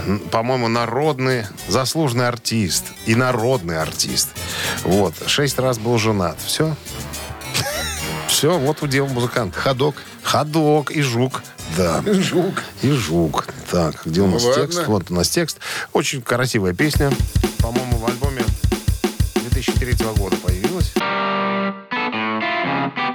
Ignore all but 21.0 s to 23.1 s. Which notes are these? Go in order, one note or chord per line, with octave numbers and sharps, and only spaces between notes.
G3 A#4
B3 A4
A2
E4 F4
F2 C#3
B3 G4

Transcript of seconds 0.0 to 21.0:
по-моему, народный, заслуженный артист. И народный артист. Вот. Шесть раз был женат. Все. Все, вот удел музыканта. Ходок. Ходок и жук. Да. Жук. И жук. Так, где у нас ладно. текст? Вот у нас текст. Очень красивая песня. По-моему, в альбоме 2003 года появилась.